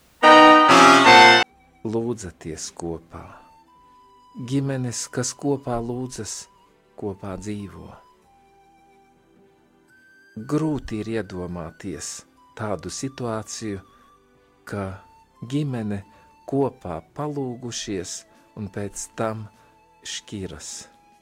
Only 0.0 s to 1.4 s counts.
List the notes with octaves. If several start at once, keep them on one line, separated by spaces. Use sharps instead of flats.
B3 D#4 G5 A#5
C3 F3 G3 C#4
A#2 C5 F#5 A5